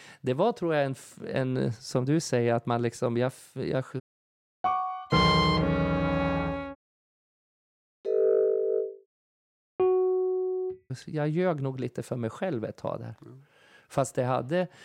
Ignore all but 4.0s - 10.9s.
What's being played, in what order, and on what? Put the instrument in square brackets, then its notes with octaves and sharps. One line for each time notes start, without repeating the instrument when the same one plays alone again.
[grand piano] F#5 C#6 D6
[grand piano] B1 E2 D#3 [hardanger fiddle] C6
[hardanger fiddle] C#4
[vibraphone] G4 A4 B4 D#5
[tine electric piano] F#4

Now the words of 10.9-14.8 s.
jag ljög nog lite för mig själv ett tag där. Fast det hade,